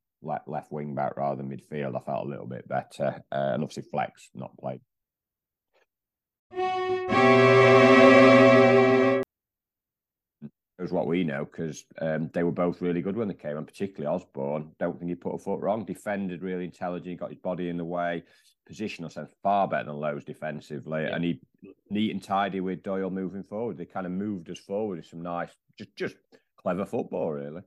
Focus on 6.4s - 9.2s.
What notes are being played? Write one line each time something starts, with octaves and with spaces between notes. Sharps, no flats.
F#4
B2 C4 G4 C#5 E5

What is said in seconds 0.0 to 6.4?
left, left wing back rather than midfield, I felt a little bit better. Uh, and obviously Flex not played